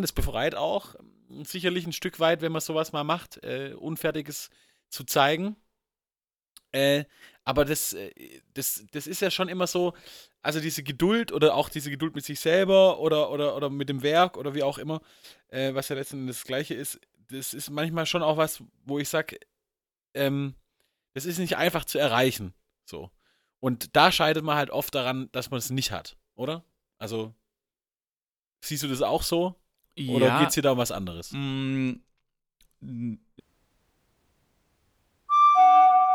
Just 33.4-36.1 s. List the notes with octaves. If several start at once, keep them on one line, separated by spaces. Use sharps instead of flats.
D6
F#5